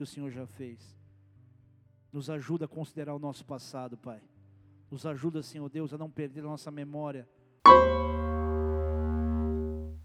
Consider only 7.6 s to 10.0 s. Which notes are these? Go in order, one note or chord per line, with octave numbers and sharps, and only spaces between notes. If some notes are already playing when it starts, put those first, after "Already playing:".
D#2 C5 B5 C#6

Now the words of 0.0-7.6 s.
o Senhor já fez. Nos ajuda a considerar o nosso passado, Pai. Nos ajuda, Senhor Deus, a não perder a nossa memória